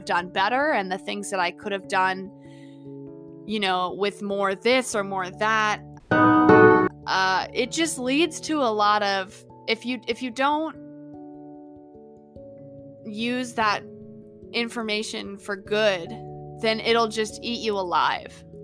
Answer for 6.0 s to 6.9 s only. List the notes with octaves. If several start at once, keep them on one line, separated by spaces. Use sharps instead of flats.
B3 D#4 F#5
F#4 A4 D#5